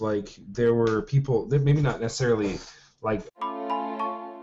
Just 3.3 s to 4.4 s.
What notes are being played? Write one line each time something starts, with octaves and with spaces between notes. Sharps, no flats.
A3 C#4 F4 B5 D6
G#5 B5
A5 C#6